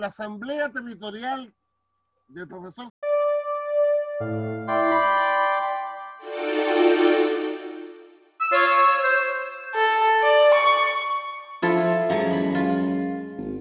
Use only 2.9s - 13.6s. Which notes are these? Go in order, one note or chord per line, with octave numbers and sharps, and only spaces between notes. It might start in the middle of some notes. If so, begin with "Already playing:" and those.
D5
A2 F5
E4 D5 G5 C6
B5
D#4 F4 F#4 A4 D5 G5
E6
F4 C#5
E6
C5
A4
D5
C#6
F3 E4 F4 A4
F#2 F3 F#3 G#3
E2 B5
F4
G#1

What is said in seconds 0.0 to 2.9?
la asamblea territorial del profesor